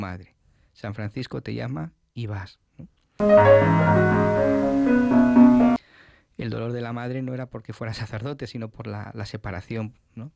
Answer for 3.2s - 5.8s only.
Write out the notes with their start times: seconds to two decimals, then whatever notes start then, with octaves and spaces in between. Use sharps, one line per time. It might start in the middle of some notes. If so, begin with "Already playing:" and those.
Already playing: G#3
3.29 D#5
3.37 G#2
3.45 C#5
3.61 E3
3.79 A#4
3.87 G#2
3.95 F#4
4.11 G#3
4.36 F#2
4.62 C#3
4.86 B3
5.11 B2 E4
5.36 B2
5.60 A#3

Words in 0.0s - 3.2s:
madre. San Francisco te llama y vas.